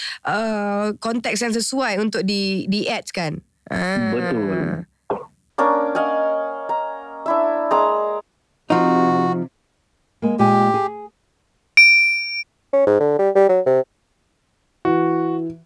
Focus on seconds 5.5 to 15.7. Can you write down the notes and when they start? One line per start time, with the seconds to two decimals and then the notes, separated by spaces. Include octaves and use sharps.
5.58 A#3 C#4 D4 A#4
5.95 D#5 F5 F#5 G#5
6.69 A#5
7.26 D4 E4 E5
7.71 G#3 A#5 D6 D#6
8.70 C3 F3 D#4 F#4
10.22 G#3 A#3
10.39 A#2 G#3 G4
10.74 G#4
11.77 D7
12.73 C#4
12.87 G#2
13.00 D3
13.18 G3
13.35 G3
13.49 F#3
13.66 C3
14.85 E3 F#4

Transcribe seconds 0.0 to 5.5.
uh, konteks yang sesuai untuk di di ads kan. Ah. Betul.